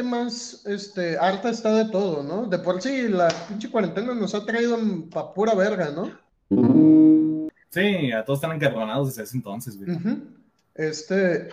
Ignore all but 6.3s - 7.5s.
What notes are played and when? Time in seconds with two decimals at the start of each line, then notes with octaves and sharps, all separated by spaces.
6.51 G2
6.57 B2
6.62 A#2
6.68 C3
6.74 D#3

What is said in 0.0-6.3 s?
más este, harta está de todo, ¿no? De por sí, la pinche cuarentena nos ha traído pa' pura verga, ¿no?